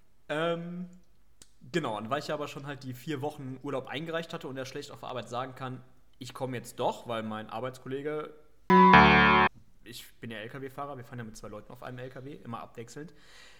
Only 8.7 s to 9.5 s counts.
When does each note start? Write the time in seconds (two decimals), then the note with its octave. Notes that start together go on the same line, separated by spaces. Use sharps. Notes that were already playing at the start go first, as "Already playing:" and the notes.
Already playing: F#3 B5
8.93 D2